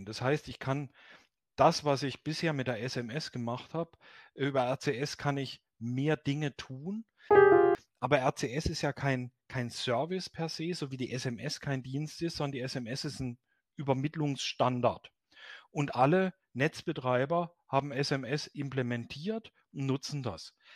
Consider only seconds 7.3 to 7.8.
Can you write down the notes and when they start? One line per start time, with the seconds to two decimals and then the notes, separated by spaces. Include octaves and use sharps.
7.31 G#4
7.35 G4
7.52 F4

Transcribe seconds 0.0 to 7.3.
Das heißt, ich kann das, was ich bisher mit der SMS gemacht habe, über RCS kann ich mehr Dinge tun.